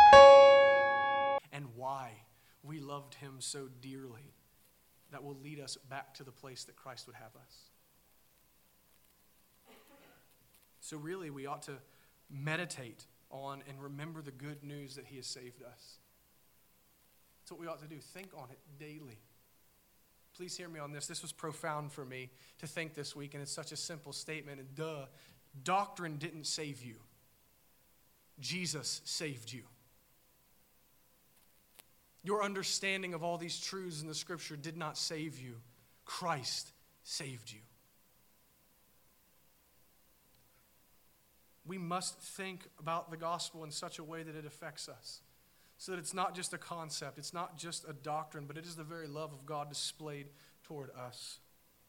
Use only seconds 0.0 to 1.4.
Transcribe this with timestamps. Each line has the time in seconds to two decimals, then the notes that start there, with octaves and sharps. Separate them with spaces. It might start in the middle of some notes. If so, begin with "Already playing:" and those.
Already playing: G#5
0.13 C#5